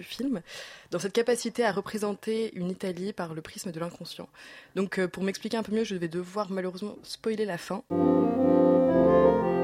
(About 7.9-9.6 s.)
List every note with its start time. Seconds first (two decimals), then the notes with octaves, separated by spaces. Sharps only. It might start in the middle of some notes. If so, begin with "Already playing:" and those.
Already playing: G2 F3
7.99 C4
8.17 A#3
8.34 G2 F3 C4
8.87 D2 C3 F3 E4
9.06 F4
9.23 A#4
9.40 C3 F3 G4